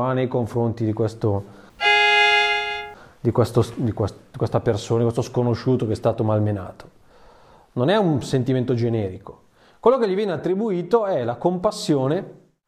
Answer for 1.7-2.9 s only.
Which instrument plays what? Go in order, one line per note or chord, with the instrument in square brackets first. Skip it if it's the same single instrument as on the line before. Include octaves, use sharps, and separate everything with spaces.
[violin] G#4 F5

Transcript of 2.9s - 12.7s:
di, questo, di, questa persona, di questo sconosciuto che è stato malmenato. Non è un sentimento generico. Quello che gli viene attribuito è la compassione,